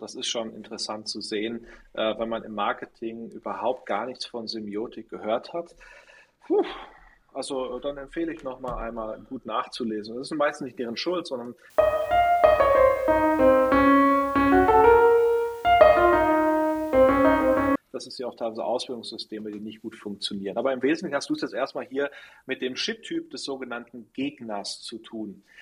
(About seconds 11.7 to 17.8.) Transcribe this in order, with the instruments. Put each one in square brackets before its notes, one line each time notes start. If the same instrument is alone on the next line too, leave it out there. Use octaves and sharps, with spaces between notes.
[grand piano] D#5
F5
D#5
C#5
C5
D#4
C4
C#4
C#4
F#4
A4
A#4
F5
D#5
F4
D#4
C4
C#4
D#4
C4
C#4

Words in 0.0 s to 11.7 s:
Das ist schon interessant zu sehen, äh, wenn man im Marketing überhaupt gar nichts von Semiotik gehört hat. Puh, also dann empfehle ich nochmal einmal gut nachzulesen. Das ist meistens nicht deren Schuld, sondern